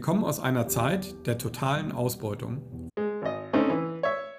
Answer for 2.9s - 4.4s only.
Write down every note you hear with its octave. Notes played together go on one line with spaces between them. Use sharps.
G#3
G#1 D#5
D3 A3 C4 C#4 D#4
E3
C#5 E5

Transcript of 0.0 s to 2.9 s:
kommen aus einer Zeit der totalen Ausbeutung